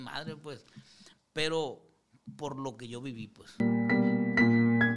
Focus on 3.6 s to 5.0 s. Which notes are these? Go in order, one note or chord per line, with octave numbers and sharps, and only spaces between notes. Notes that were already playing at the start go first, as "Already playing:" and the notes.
Already playing: A#2 G3 A#3 B6
B2 G3 A#3 B6
A#2 A#3 B6
G#6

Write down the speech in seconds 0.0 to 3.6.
madre, pues. Pero por lo que yo viví, pues.